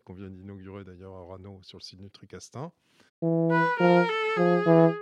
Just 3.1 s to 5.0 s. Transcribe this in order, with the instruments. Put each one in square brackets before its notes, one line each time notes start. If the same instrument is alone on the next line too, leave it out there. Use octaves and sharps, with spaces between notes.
[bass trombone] E3
[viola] B4
[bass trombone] F3 [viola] A#4
[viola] A4
[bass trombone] F3 [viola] G#4
[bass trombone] E3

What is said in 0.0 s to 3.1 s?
qu'on vient d'inaugurer d'ailleurs à Rano sur le site Nutricastin,